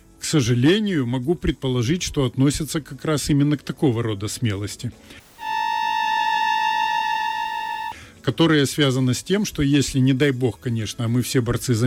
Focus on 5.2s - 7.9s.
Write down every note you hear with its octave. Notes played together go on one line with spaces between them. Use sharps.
A5 A#5